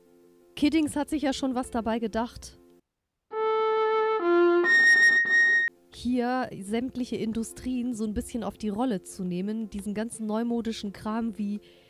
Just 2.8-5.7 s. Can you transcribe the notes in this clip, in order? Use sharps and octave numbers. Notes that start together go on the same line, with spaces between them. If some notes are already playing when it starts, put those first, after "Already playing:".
A4
F4
A#6
A#6